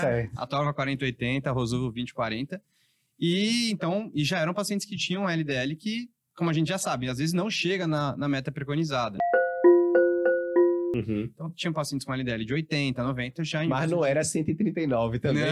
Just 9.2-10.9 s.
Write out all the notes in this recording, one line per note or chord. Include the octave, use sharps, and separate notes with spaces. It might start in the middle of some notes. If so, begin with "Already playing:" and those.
Already playing: F5
C5
F4
C5
C5
F4